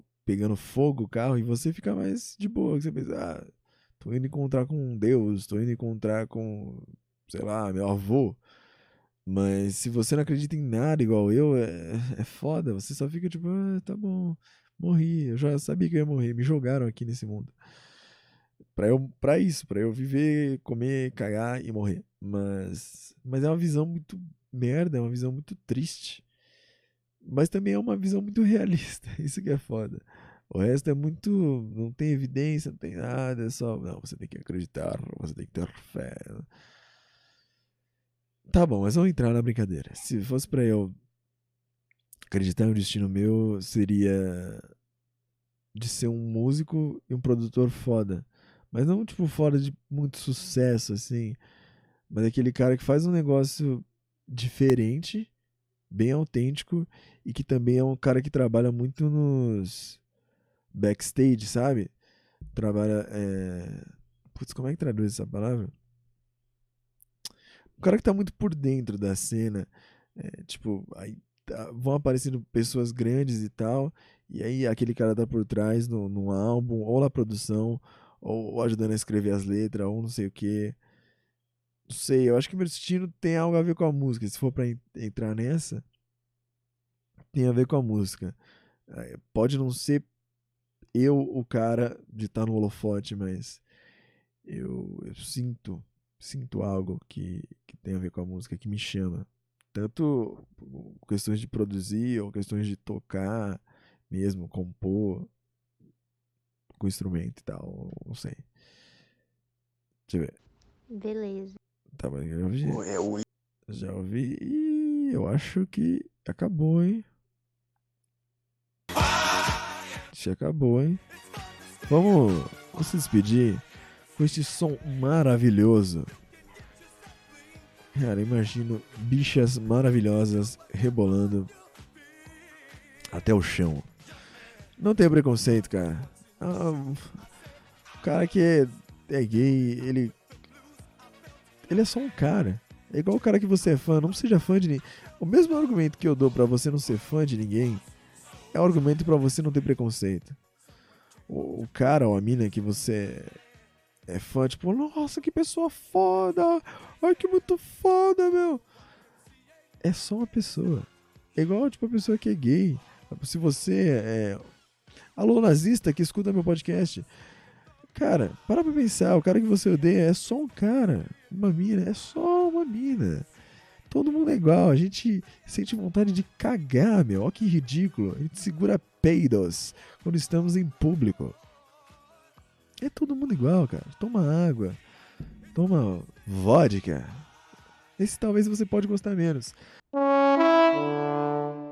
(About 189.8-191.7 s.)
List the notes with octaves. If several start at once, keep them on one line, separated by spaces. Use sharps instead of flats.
C#4
E4
D3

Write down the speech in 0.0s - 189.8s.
pegando fogo o carro, e você fica mais de boa. Você pensa, ah, tô indo encontrar com Deus, tô indo encontrar com, sei lá, meu avô. Mas se você não acredita em nada igual eu, é, é foda. Você só fica tipo, ah, tá bom, morri. Eu já sabia que eu ia morrer. Me jogaram aqui nesse mundo. Pra, eu, pra isso, pra eu viver, comer, cagar e morrer. Mas, mas é uma visão muito merda, é uma visão muito triste. Mas também é uma visão muito realista. Isso que é foda. O resto é muito. Não tem evidência, não tem nada. É só. Não, você tem que acreditar, você tem que ter fé. Tá bom, mas vamos entrar na brincadeira. Se fosse pra eu acreditar em um destino meu, seria de ser um músico e um produtor foda. Mas não tipo foda de muito sucesso, assim. Mas aquele cara que faz um negócio diferente, bem autêntico, e que também é um cara que trabalha muito nos backstage, sabe? Trabalha. É... Putz, como é que traduz essa palavra? Um cara que tá muito por dentro da cena. é, tipo, aí tá- vão aparecendo pessoas grandes e tal, e aí aquele cara tá por trás no álbum, ou na produção, ou, ou ajudando a escrever as letras, ou não sei o que. Não sei, eu acho que meu destino tem algo a ver com a música. Se for en- entrar nessa, tem a ver com a música. Eh, Pode não ser eu o cara de estar no holofote, mas eu, eu sinto, sinto algo que, que tem a ver com a música, que me chama. Tanto questões de produzir ou questões de tocar mesmo, compor com instrumento e tal, não sei. Deixa eu ver. Beleza. Tá, mas eu já ouvi. É o- Já ouvi e eu acho que acabou, hein? Que acabou, hein? Vamos, vamos se despedir com este som maravilhoso. Cara, imagino bichas maravilhosas rebolando até o chão. Não tenha preconceito, cara. Ah, o cara que é, é gay, ele. Ele é só um cara. É igual o cara que você é fã, não seja fã de ninguém. O mesmo argumento que eu dou pra você não ser fã de ninguém é o argumento pra você não ter preconceito. O, o cara ou a mina que você é fã, tipo, nossa, que pessoa foda! Ai, que muito foda, meu! É só uma pessoa. É igual, tipo, a pessoa que é gay. Se você é. Alô, nazista que escuta meu podcast. Cara, para pra pensar, o cara que você odeia é só um cara, uma mina, é só uma mina. Todo mundo é igual, a gente sente vontade de cagar, meu, ó que ridículo. A gente segura peidos quando estamos em público. É todo mundo igual, cara. Toma água, toma vodka. Esse talvez você pode gostar menos,